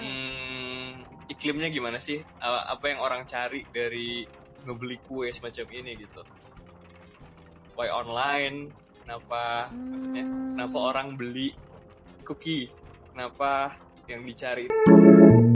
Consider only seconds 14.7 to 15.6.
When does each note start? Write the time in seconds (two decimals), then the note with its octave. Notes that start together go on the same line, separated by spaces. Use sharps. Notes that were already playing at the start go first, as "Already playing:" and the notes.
Already playing: A4
14.86 F3 G#3 C#4 E4
15.30 A#2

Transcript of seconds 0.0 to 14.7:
nih? Hmm, iklimnya gimana sih? Uh, apa yang orang cari dari ngebeli kue semacam ini gitu? Why online? Kenapa? Maksudnya Hmm. kenapa orang beli cookie? Kenapa yang dicari